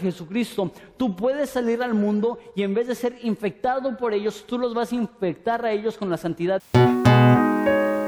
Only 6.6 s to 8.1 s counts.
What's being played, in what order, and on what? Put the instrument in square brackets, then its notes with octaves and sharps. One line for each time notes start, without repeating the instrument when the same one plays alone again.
[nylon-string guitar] B2 [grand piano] F#4
[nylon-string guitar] B2 [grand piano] G#3
[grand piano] D#4
C#5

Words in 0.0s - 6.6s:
Jesucristo, tú puedes salir al mundo y en vez de ser infectado por ellos, tú los vas a infectar a ellos con la santidad